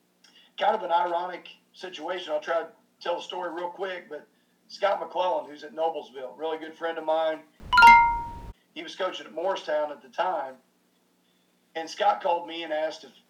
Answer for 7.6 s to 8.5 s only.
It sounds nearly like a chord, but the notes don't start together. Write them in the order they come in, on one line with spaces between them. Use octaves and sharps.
B5 F6 A#5 C7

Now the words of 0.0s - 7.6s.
kind of an ironic situation. I'll try to tell the story real quick, but Scott McClellan, who's at Noblesville, really good friend of mine,